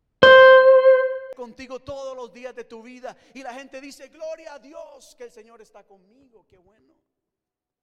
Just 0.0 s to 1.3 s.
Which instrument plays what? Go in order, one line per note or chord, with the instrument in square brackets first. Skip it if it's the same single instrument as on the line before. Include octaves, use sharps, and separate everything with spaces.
[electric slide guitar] C5